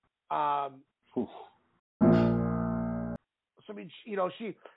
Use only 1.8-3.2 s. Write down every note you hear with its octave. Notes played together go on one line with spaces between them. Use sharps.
A#1 A#2 F3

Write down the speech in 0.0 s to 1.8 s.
Um, so